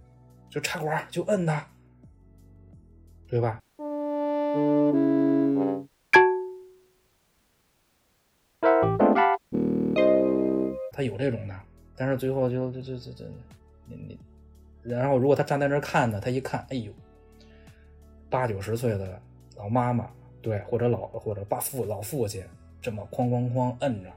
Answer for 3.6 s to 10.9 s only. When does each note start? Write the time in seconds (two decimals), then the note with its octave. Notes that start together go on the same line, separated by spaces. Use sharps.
3.81 D4
4.55 D3
4.93 C#3 E4
5.56 G2
6.13 F#4 A5 G#6 D7
8.63 E4 A#4 C5 E5 F#5
8.82 A1 G4
8.99 G#3 A3 B3 C4 D4 F4
9.15 G4 F5 F#5 A5 B5
9.53 D#1
9.96 C2 C5 D#5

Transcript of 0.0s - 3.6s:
就插管就摁他，对吧？